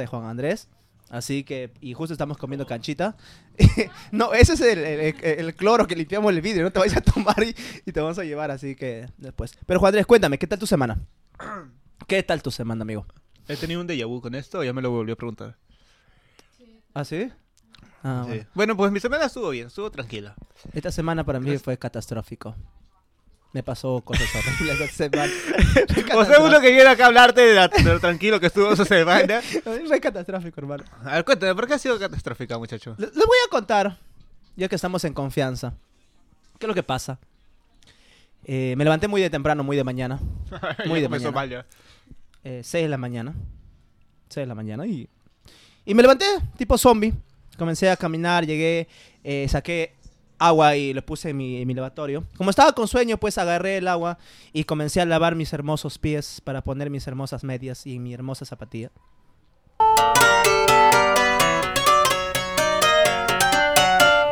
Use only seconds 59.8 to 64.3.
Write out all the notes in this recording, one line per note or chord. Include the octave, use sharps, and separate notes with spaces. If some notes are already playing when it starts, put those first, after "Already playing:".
Already playing: A4
A#2
B4
G3 A#4
G3 A4
B3 A4
G3 A#4
B3 B4
E3 C#5
F#3
C#5
F#3 D5
C5
F#3 C#5
F#3 C#5
D#4 D5
A#3 D#5
F#3 F5
F#3
G5
D4
F#3 F#5
D4 F5